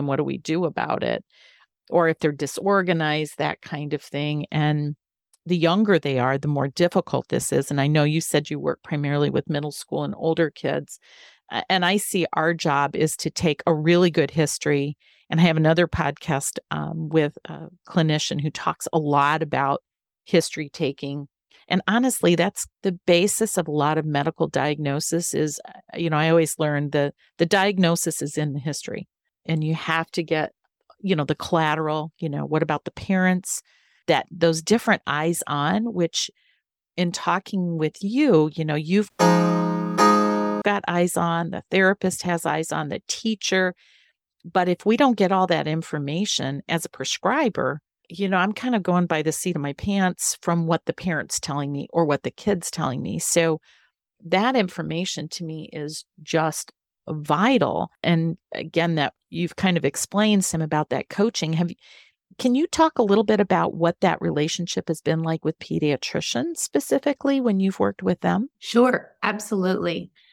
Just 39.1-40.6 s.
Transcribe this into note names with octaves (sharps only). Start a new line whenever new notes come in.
F3 G#3 D#4 G#4
F3 G#3 D#4 G#4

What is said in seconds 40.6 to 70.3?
got eyes on the therapist has eyes on the teacher. But if we don't get all that information as a prescriber you know, I'm kind of going by the seat of my pants from what the parents telling me or what the kids telling me. So that information to me is just vital. And again, that you've kind of explained some about that coaching. Have you, can you talk a little bit about what that relationship has been like with pediatricians specifically when you've worked with them? Sure, absolutely.